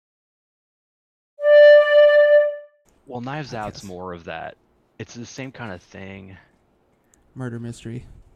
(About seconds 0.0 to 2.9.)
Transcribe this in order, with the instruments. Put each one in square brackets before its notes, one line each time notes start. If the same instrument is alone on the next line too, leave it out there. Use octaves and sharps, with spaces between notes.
[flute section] D5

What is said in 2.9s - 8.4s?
Well, Knives I Out's guess. more of that. It's the same kind of thing. Murder mystery.